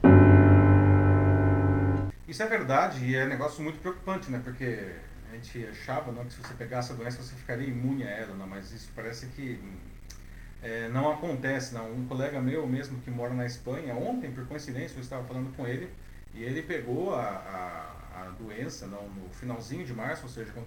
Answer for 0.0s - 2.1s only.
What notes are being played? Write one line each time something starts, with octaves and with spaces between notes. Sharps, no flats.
G1 F#2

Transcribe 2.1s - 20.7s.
Isso é verdade e é um negócio muito preocupante, né? Porque a gente achava não, que se você pegasse a doença você ficaria imune a ela, não, mas isso parece que é, não acontece. Não. Um colega meu mesmo que mora na Espanha, ontem, por coincidência, eu estava falando com ele e ele pegou a, a, a doença não, no finalzinho de março, ou seja, quando